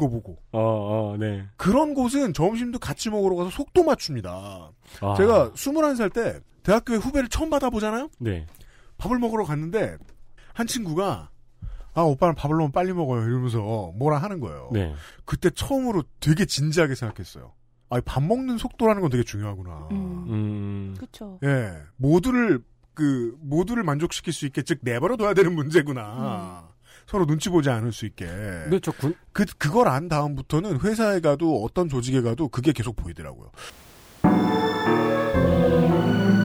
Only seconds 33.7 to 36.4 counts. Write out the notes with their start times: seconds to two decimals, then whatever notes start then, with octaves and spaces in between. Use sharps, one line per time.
34.24 F2 G#2 B2 F#3 G#3 D4 A4 A6
34.86 A#2 D#3 C#5
35.34 E1 F2 C3 E3 F3 B3 C5
35.91 A1 A2 G3 F#6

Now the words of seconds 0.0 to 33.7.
거 보고. 어, 어, 네. 그런 곳은 점심도 같이 먹으러 가서 속도 맞춥니다. 아. 제가 21살 때 대학교에 후배를 처음 받아보잖아요? 네. 밥을 먹으러 갔는데 한 친구가 아 오빠는 밥을 너무 빨리 먹어요 이러면서 뭐라 하는 거예요. 네. 그때 처음으로 되게 진지하게 생각했어요. 아, 밥 먹는 속도라는 건 되게 중요하구나. 음, 음. 그렇죠. 예, 모두를 그 모두를 만족시킬 수 있게 즉 내버려둬야 되는 문제구나. 서로 눈치 보지 않을 수 있게. 저 군, 그 그걸 안 다음부터는 회사에 가도 어떤 조직에 가도 그게 계속 보이더라고요.